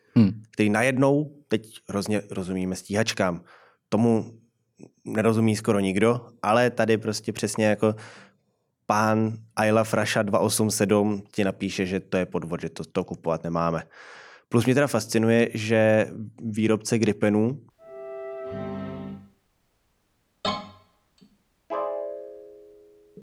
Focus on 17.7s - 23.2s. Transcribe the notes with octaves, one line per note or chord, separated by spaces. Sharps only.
G4 E5
G1 C2 C4
D#5 G#5 C6 C#6
E4 G#4 C5 D5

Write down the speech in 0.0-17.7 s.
hmm. který najednou, teď hrozně rozumíme stíhačkám, tomu nerozumí skoro nikdo, ale tady prostě přesně jako pán Ayla Frasha 287 ti napíše, že to je podvod, že to, to kupovat nemáme. Plus mě teda fascinuje, že výrobce Gripenů,